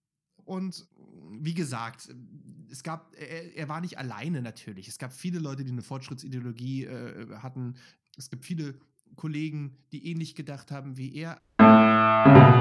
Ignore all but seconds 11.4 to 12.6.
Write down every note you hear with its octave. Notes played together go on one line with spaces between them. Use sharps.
A2
C#3
B2